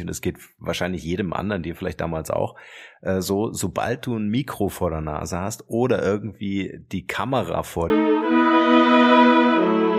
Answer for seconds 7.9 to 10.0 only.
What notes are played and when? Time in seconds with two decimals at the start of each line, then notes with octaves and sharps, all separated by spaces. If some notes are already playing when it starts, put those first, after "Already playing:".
Already playing: A3 D#4 A4
8.26 B3 E4 B4 D#5
9.61 F#3 A3 E4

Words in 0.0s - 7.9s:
und es geht wahrscheinlich jedem anderen, dir vielleicht damals auch, äh, so, sobald du ein Mikro vor der Nase hast oder irgendwie die Kamera vor